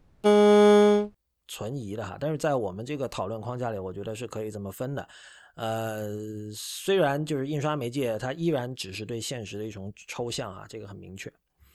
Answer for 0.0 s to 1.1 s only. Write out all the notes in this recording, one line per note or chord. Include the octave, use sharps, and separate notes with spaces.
G#3